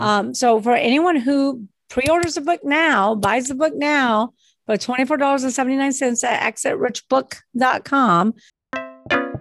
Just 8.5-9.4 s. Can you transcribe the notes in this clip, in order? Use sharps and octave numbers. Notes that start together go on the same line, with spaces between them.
C4 E5
B3 C#4 F4 D5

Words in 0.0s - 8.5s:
Um, so for anyone who pre-orders the book now, buys the book now for $24.79 at exitrichbook.com,